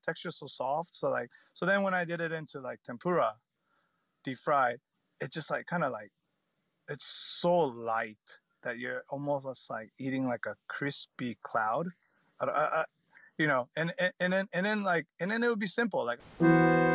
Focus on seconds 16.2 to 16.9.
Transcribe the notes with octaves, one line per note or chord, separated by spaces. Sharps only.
E3 B3 F#4 C5